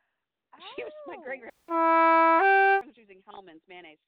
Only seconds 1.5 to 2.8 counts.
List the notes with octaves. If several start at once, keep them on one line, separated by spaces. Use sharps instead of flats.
E4
G4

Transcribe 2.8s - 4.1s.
grandmother was using Hellmann's mayonnaise.